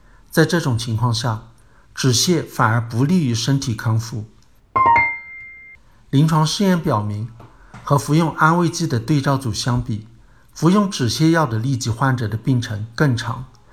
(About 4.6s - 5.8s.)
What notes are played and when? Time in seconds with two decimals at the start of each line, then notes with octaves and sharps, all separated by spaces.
4.76 C6
4.86 A#5
4.96 C7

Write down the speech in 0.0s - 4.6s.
在这种情况下，止泻反而不利于身体康复。